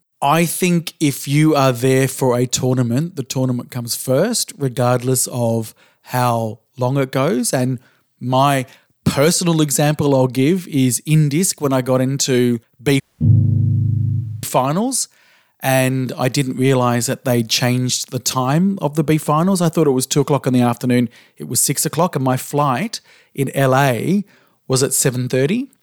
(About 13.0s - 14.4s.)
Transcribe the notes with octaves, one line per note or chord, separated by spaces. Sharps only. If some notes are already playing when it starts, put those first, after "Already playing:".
G#2 C3 D#3 A#3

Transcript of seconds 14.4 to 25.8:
finals and I didn't realize that they changed the time of the B finals. I thought it was two o'clock in the afternoon. It was six o'clock, and my flight in LA was at seven thirty.